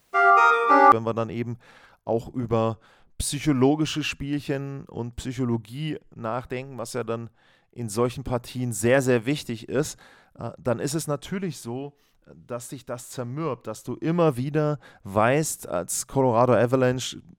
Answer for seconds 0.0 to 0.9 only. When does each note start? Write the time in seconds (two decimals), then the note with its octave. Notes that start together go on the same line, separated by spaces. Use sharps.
0.14 G4 F5
0.37 A#4 D#6
0.52 D6
0.69 C#4 D4 G4